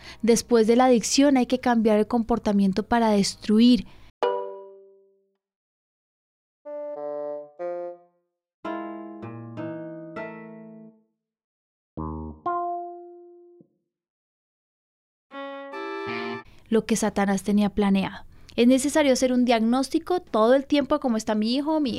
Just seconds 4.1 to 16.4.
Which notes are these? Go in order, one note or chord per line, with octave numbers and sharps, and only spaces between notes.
G3 B4
D4
D3
F3
G#3 E4 F4 A#4
A#2
E3 D#4
A3 A#4 E5
D#2
F4
C#4
E4 G4 A5 D6
A#2